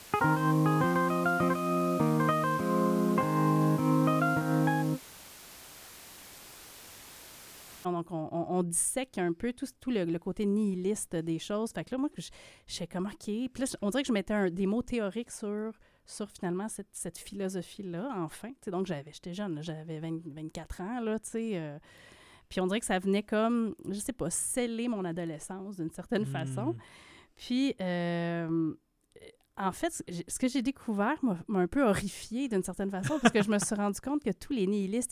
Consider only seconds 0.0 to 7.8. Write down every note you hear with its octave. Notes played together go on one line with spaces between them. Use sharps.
G#4
D#3 C4 A#4
C5
G#4
F3 C4 C5
C5
D#5
F5
F3 C4 D#5
C5
D#5
D#3 A#3
C5
D#5
C5
F3 G#3 C4
D#3 G#3 C4 C5
D#3 C4
D#5
F5
D#3 C4
G#5